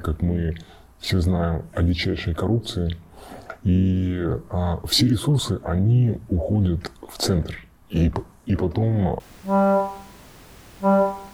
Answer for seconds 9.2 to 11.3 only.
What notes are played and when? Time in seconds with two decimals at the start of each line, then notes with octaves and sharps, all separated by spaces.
9.44 G3
10.82 G3